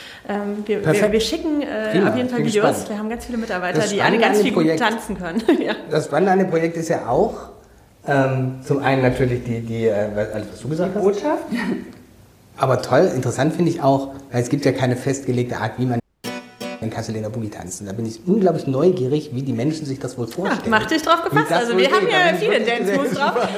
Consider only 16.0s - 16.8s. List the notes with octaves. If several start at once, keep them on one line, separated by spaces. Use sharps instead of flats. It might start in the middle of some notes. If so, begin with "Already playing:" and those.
F#3 B3 D4 F#4 B4
F#3 B3 D4 F#4 B4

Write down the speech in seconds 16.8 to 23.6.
den Kasseliner Boogie tanzt. Und da bin ich unglaublich neugierig, wie die Menschen sich das wohl vorstellen. mach dich drauf gefasst. Also wir haben ja viele wirklich Dance sehr Moves drauf.